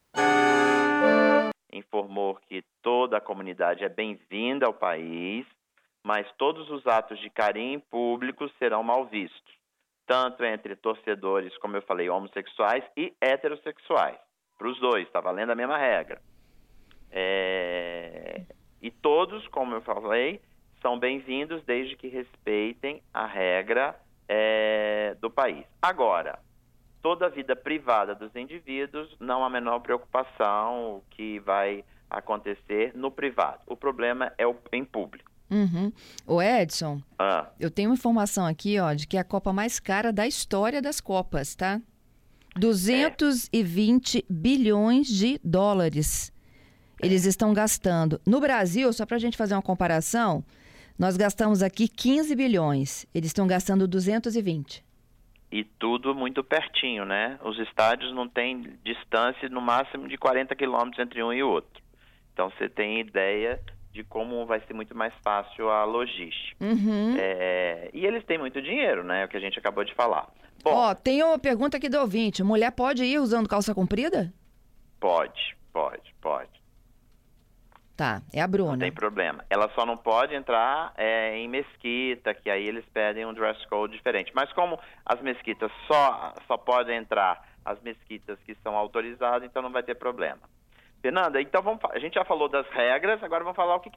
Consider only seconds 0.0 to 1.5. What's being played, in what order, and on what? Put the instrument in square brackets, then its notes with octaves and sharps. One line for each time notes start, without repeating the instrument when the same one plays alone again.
[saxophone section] C3 G#4 [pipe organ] D4 [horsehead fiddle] F#5
[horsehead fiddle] A3 D5 [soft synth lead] C5